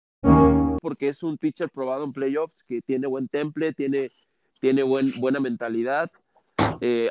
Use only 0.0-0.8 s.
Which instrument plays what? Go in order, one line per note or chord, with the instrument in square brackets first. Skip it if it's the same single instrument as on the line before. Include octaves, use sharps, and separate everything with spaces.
[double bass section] D#2 D#3 A#3 C#4